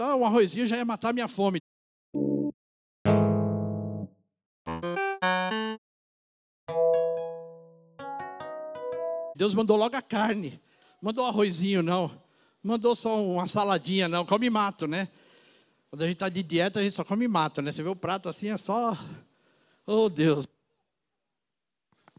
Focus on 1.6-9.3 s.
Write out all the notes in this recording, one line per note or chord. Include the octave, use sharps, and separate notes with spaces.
C#2 D4
G#2 D#3 E3 G#3 A3
E2
F3
G4
F#3
A3
E3
C#5
G#5
C#4
F#4
D#4
B4
E4